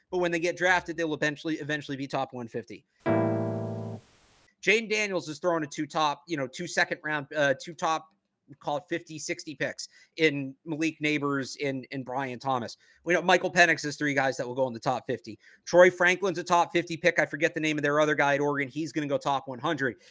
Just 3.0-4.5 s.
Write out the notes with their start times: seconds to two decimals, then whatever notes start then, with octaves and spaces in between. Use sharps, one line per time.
3.06 A2 E3 G3 A#3 E4